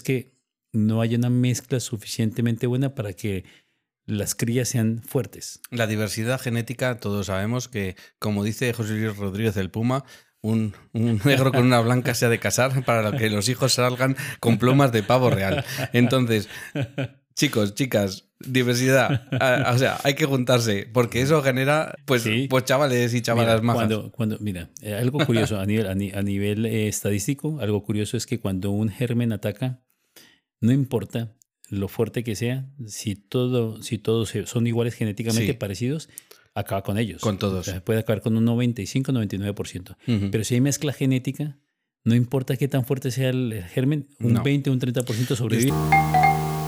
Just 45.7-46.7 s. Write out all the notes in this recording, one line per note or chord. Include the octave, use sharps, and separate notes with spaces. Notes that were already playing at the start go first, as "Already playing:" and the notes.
Already playing: D#2 D#3 A3
G5
F#5
G5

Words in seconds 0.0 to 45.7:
que no haya una mezcla suficientemente buena para que las crías sean fuertes. La diversidad genética, todos sabemos que, como dice José Luis Rodríguez del Puma, un, un negro con una blanca se ha de casar para que los hijos salgan con plumas de pavo real. Entonces, chicos, chicas, diversidad. O sea, hay que juntarse, porque eso genera, pues, Sí. pues chavales y chavalas Mira, majas. Cuando, cuando, mira, eh, algo curioso a nivel, a, a nivel eh, estadístico, algo curioso es que cuando un germen ataca, no importa lo fuerte que sea, si todo, si todos son iguales genéticamente Sí. parecidos, acaba con ellos. Con todos. O sea, puede acabar con un 95-99%. Ujú. Pero si hay mezcla genética, no importa qué tan fuerte sea el, germen, un No. 20 o un 30% sobreviven